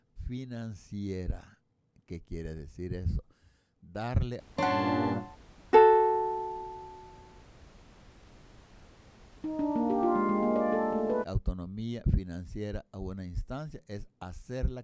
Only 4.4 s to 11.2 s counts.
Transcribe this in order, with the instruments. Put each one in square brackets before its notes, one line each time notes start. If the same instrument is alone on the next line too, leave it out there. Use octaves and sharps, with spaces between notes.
[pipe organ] G2 A#2 [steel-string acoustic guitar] C#4 D4 [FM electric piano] C#5 F#5 [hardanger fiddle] A5 C6
[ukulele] F#4 A4
[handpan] D#4
D4
A#3
G4
F4
G#3
G#3
A#3
D5
A4
A3
B4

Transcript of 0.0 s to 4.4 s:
financiera. ¿Qué quiere decir eso? Darle